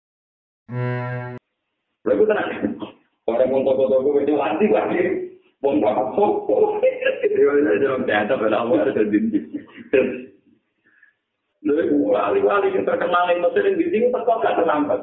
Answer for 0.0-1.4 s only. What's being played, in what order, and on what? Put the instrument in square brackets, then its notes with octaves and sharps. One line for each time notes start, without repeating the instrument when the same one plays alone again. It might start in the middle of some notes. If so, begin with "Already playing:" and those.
[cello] B2